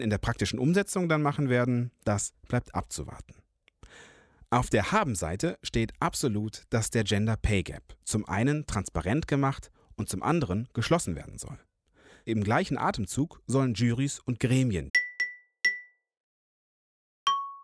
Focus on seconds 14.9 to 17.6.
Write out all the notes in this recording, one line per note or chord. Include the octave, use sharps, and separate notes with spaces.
B6
B6
B6
C#6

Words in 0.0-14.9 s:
in der praktischen Umsetzung dann machen werden, das bleibt abzuwarten. Auf der Habenseite steht absolut, dass der Gender Pay Gap zum einen transparent gemacht und zum anderen geschlossen werden soll. Im gleichen Atemzug sollen Juries und Gremien